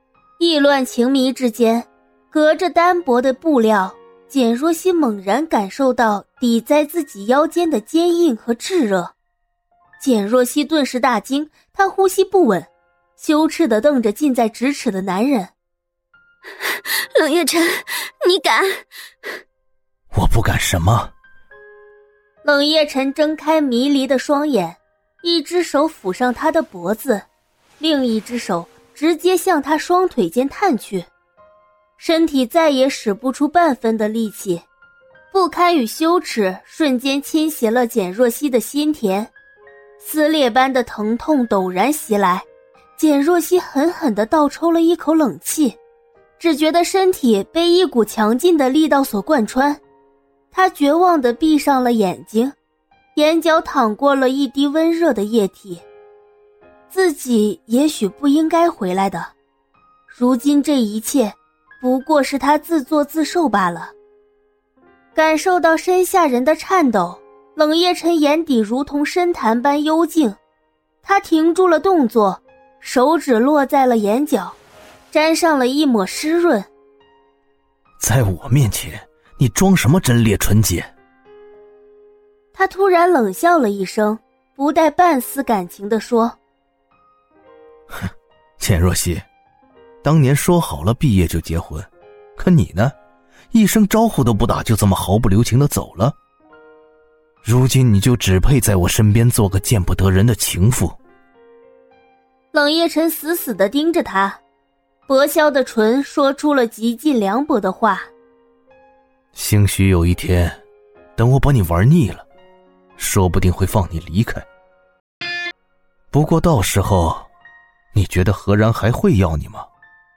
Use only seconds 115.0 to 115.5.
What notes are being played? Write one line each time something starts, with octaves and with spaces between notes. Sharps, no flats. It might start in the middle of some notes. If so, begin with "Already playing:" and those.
F4